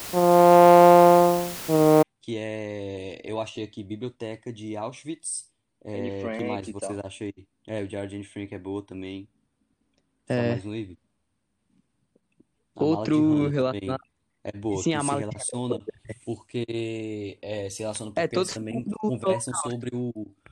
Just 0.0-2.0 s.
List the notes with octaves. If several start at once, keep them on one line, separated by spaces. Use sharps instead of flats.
F3
D#3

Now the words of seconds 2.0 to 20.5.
que é, eu achei aqui, Biblioteca de Auschwitz. É, Frank que mais vocês tal. acham aí? É, o de Anne Frank é boa também. Só É. mais um livro. Outro relacionado. É boa, Sim, que a se relaciona porque é, se relaciona É, porque eles todos também conversam sobre o,